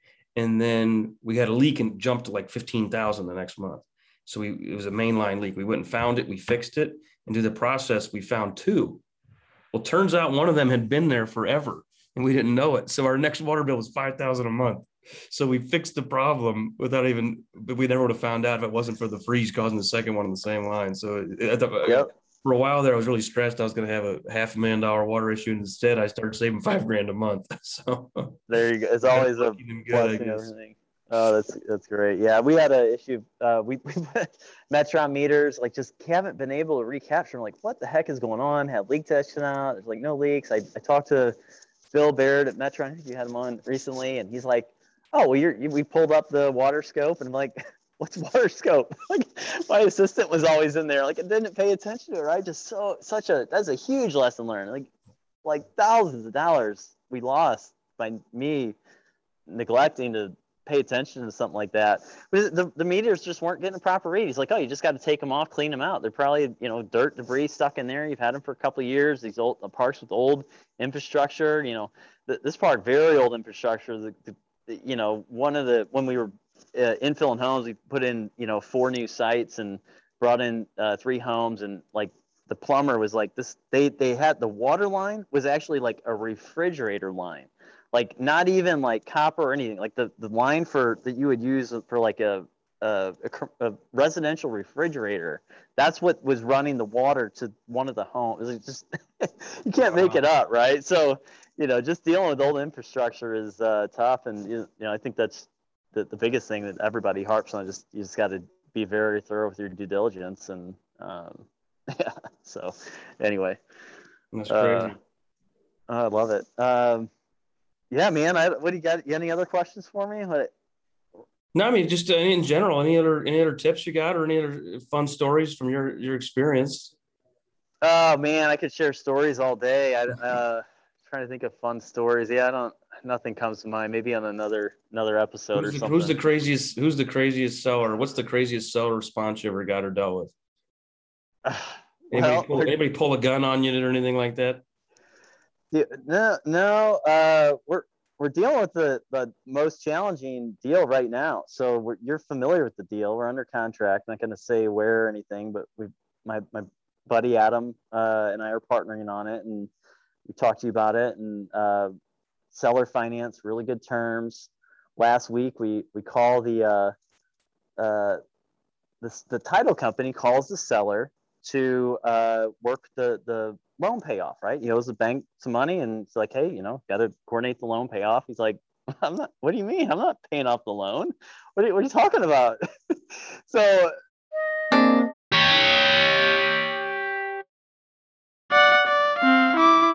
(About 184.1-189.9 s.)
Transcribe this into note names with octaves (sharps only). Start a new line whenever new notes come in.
D#5
A#3 C4 D4 G#4
G4 C#5
D5 F#5
D5
C4 F5
E4 D6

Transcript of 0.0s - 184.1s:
And then we had a leak and jumped to like fifteen thousand the next month. So we it was a mainline leak. We went and found it. We fixed it, and through the process, we found two. Well, turns out one of them had been there forever and we didn't know it. So our next water bill was five thousand a month. So we fixed the problem without even. but We never would have found out if it wasn't for the freeze causing the second one on the same line. So yep. for a while there, I was really stressed. I was going to have a half a million dollar water issue, and instead, I started saving five grand a month. So there you go. It's always a blessing. Everything. Oh, that's that's great. Yeah, we had an issue. Uh, we, we Metron meters like just haven't been able to recapture. I'm like, what the heck is going on? Had leak testing out. There's like no leaks. I, I talked to Bill Baird at Metron. I think you had him on recently, and he's like, "Oh, well, you're, you, we pulled up the water scope, and I'm like, what's water scope?" like, my assistant was always in there, like, it didn't pay attention to it. Right? Just so such a that's a huge lesson learned. Like, like thousands of dollars we lost by me neglecting to pay attention to something like that. But The, the meters just weren't getting a proper read. He's like, oh, you just got to take them off, clean them out. They're probably, you know, dirt, debris stuck in there. You've had them for a couple years. These old the parks with old infrastructure, you know, this park, very old infrastructure. The, the, you know, one of the, when we were uh, infilling homes, we put in, you know, four new sites and brought in uh, three homes and like the plumber was like this, they, they had the water line was actually like a refrigerator line like not even like copper or anything like the, the line for that you would use for like a, a, a residential refrigerator that's what was running the water to one of the homes it's just you can't make it up right? So you know just dealing with old infrastructure is uh, tough and you know i think that's the, the biggest thing that everybody harps on just you just got to be very thorough with your due diligence and um, yeah so anyway. That's crazy. Uh, i love it. Um, yeah, man. I, what do you got? You any other questions for me? What? No, I mean just uh, in general. Any other any other tips you got, or any other fun stories from your your experience? Oh man, I could share stories all day. I uh, trying to think of fun stories. Yeah, I don't. Nothing comes to mind. Maybe on another another episode who's or the, something. Who's the craziest? Who's the craziest seller? What's the craziest seller response you ever got or dealt with? Anybody, well, pull, anybody pull a gun on you or anything like that? No, no. Uh, we're we're dealing with the, the most challenging deal right now. So you're familiar with the deal. We're under contract. Not going to say where or anything, but we my my buddy Adam uh, and I are partnering on it, and we talked to you about it. And uh, seller finance, really good terms. Last week we we call the uh, uh, the the title company calls the seller to uh, work the the loan payoff, right? He owes the bank some money, and it's like, hey, you know, got to coordinate the loan payoff. He's like, I'm not. What do you mean? I'm not paying off the loan. What are, what are you talking about? so